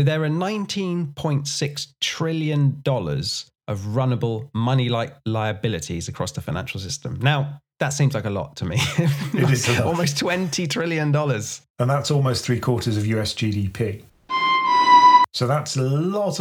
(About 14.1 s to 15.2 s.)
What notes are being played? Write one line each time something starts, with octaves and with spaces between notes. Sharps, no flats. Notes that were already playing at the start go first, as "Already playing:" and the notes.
C6
B5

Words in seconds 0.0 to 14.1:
there are $19.6 trillion of runnable money like liabilities across the financial system. Now, that seems like a lot to me. it is almost $20 trillion. And that's almost three quarters of US GDP.